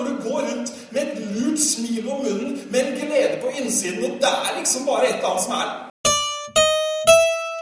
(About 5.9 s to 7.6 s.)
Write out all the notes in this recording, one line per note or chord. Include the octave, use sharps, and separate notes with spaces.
D5
D#5
E5